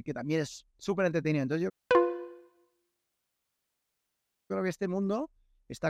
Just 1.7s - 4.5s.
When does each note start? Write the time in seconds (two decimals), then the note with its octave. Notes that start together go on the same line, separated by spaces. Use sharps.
1.91 F4 B4